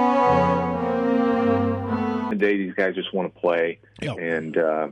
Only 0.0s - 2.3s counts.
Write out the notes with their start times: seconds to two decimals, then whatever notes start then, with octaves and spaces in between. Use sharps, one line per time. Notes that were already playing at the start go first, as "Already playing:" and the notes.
Already playing: B3 C#4
0.23 F2 C#3
0.77 A#3 C4
1.31 G2
1.86 A3 B3